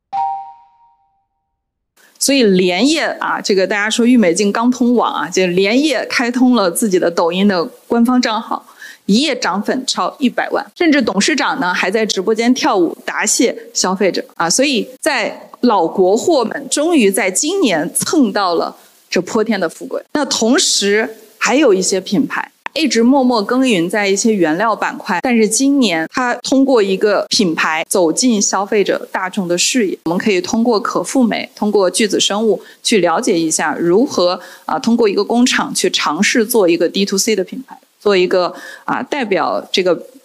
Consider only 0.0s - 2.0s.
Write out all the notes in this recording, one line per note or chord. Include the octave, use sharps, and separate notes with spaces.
G5 A#5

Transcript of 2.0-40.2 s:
所以连夜啊，这个大家说郁美净刚通网啊，就连夜开通了自己的抖音的官方账号，一夜涨粉超一百万，甚至董事长呢还在直播间跳舞答谢消费者啊，所以在老国货们终于在今年蹭到了这泼天的富贵。那同时还有一些品牌。一直默默耕耘在一些原料板块，但是今年它通过一个品牌走进消费者大众的视野。我们可以通过可复美，通过巨子生物去了解一下如何啊通过一个工厂去尝试做一个 D to C 的品牌，做一个 啊代表这个